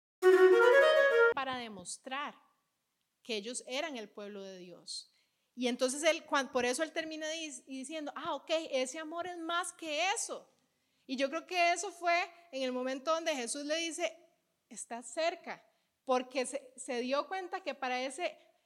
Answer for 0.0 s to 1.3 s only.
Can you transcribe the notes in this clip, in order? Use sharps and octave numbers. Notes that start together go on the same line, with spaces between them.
F#4
F4
F#4
A#4
B4
C#5
D#5
C#5
A#4